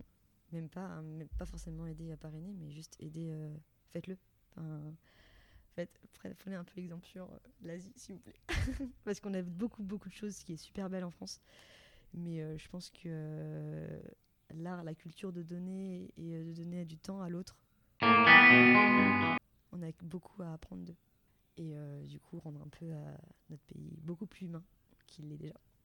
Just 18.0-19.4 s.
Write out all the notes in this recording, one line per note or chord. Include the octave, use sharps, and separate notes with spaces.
A2 A#3
E3 G3 B3
B2
G#3
G2
E3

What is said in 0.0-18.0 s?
même pas, hein, pas forcément aider à parrainer, mais juste aider, faites-le. Pre- prenez un peu exemple sur euh, l'Asie, s'il vous plaît. Parce qu'on a beaucoup, beaucoup de choses qui est super belle en France. Mais euh, je pense que euh, l'art, la culture de donner et euh, de donner du temps à l'autre,